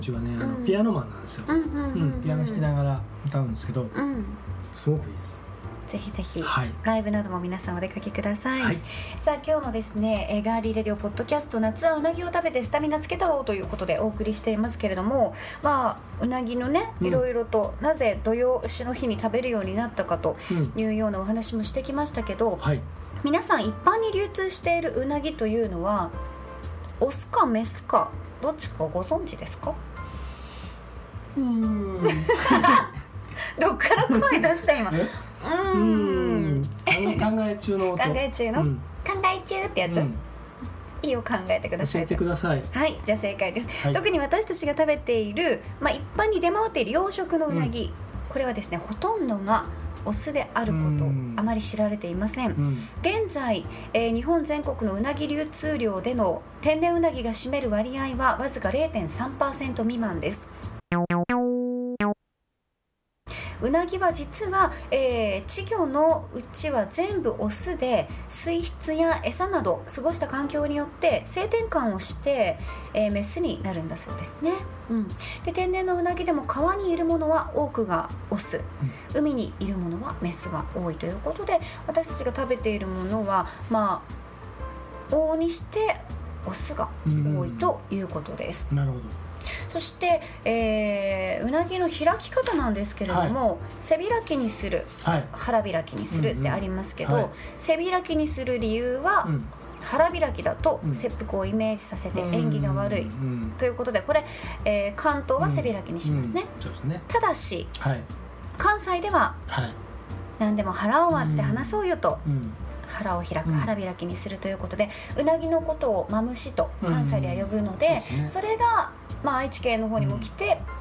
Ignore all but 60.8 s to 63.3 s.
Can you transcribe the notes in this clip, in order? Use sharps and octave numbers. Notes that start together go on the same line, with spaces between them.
F3
F3
B3
G#3